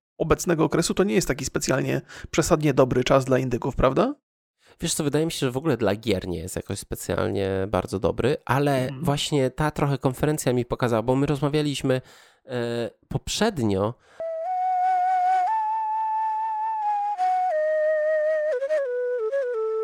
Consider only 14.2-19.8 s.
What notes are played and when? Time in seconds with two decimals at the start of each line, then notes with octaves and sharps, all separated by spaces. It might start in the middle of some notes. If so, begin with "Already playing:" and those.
Already playing: E5
14.46 F#5
15.47 A5
16.82 G#5
17.17 F#5
17.51 D#5
18.53 B4
18.60 C#5
18.69 D#5
18.78 C#5
18.86 B4
19.19 A4
19.31 C#5
19.43 B4
19.54 A4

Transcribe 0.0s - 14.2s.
obecnego okresu to nie jest taki specjalnie przesadnie dobry czas dla indyków, prawda? Wiesz co, wydaje mi się, że w ogóle dla gier nie jest jakoś specjalnie bardzo dobry, ale mm. właśnie ta trochę konferencja mi pokazała, bo my rozmawialiśmy e, poprzednio